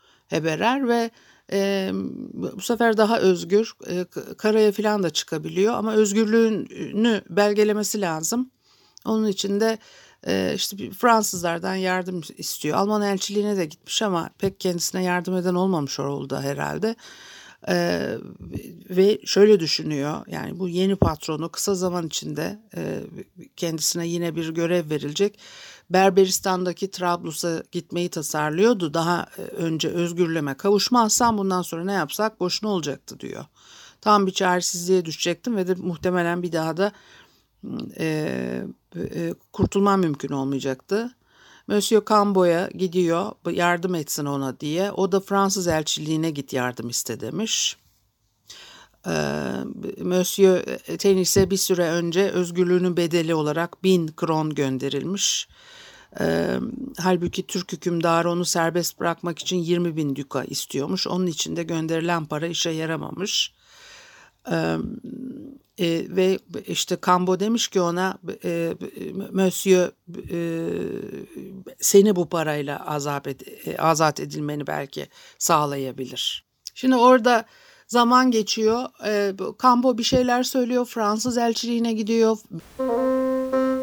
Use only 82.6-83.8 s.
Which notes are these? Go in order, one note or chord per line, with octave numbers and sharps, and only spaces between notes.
C4
A#3
C4
C4